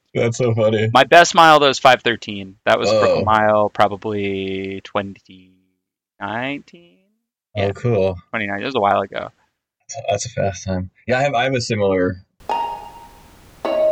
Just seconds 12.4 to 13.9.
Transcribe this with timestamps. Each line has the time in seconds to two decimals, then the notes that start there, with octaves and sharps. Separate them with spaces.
12.49 G#5 A#5
13.65 E4 C#5 D#5